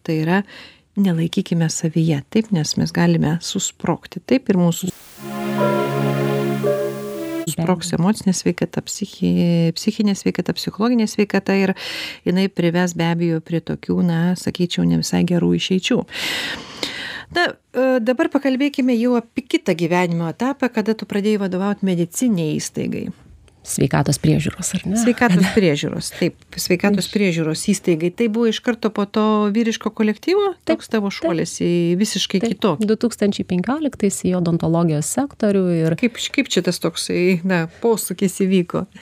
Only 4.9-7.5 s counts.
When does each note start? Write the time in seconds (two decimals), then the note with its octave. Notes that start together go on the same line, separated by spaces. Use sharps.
5.14 C#3 G#3 F4
5.58 B4 D5 B5
6.64 G#4 D5
7.07 E4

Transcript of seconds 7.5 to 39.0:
susproks emocinė sveikata, psichi, psichinė sveikata, psichologinė sveikata ir jinai prives be abejo prie tokių, na, sakyčiau, ne visai gerų išeičių. Na, e, dabar pakalbėkime jau apie kitą gyvenimo etapą, kada tu pradėjai vadovauti mediciniai įstaigai sveikatos priežiūros, ar ne? Sveikatos priežiūros, taip, sveikatos priežiūros įstaigai. Tai buvo iš karto po to vyriško kolektyvo, toks tavo šuolis į visiškai taip, kitokį. 2015 į odontologijos sektorių ir... Kaip, kaip čia tas toksai, na, posūkis įvyko?